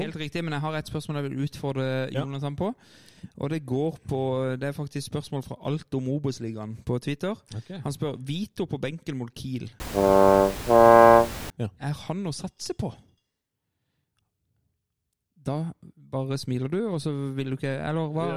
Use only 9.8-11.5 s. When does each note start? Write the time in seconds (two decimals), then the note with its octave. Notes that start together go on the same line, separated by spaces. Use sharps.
9.96 G2
10.69 A#2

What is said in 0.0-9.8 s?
Helt riktig, men jeg har et spørsmål jeg vil utfordre Ja. Jonathan på. Og det går på Det er faktisk spørsmål fra Alt om Obos-ligaen på Twitter. Okay. Han spør Vito på benken mot Kiel.